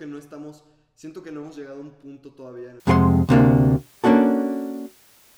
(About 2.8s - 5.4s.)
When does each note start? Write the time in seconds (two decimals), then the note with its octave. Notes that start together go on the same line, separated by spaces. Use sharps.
2.87 F2 C3 G#3 G#4 F#5 C6
3.29 D2 C3 A#3 D4
4.04 A#3 C#4 D4 F#4 A4